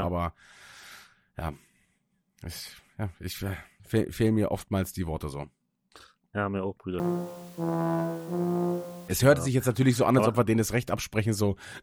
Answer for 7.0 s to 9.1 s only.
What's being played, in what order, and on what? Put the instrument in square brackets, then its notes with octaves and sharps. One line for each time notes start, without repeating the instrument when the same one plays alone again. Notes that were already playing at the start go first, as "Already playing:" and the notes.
Already playing: [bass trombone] F3
E3
F3